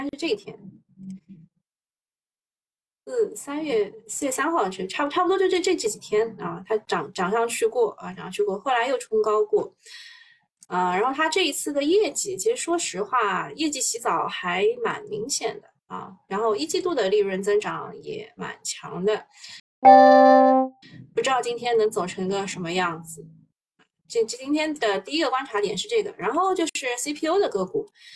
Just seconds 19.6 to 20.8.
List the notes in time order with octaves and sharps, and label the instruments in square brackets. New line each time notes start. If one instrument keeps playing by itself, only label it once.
[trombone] C4 [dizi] D5 [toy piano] G5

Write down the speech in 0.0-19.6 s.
应该是这一天，四三月四月三号是差不差不多就这这这几天啊，它涨涨上去过啊，涨上去过，后来又冲高过。啊，然后它这一次的业绩，其实说实话，业绩洗澡还蛮明显的啊。然后一季度的利润增长也蛮强的，